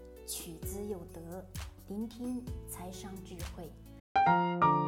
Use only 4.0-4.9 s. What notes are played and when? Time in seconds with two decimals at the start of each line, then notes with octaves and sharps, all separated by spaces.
4.16 G5
4.26 F3 F5 A#5
4.62 D3 A#5 D6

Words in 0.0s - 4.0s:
取之有德。聆听财商智慧，